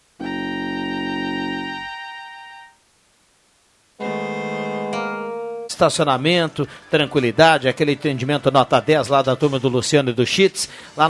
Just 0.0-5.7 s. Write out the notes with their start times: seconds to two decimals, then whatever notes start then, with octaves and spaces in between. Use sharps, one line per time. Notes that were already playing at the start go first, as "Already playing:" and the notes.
0.20 F#1 G5 A#5
4.00 D#3 G#3 A3 B3 C5
4.93 A#3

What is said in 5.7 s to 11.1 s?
Estacionamento, tranquilidade, aquele atendimento nota 10 lá da turma do Luciano e do Chits, lá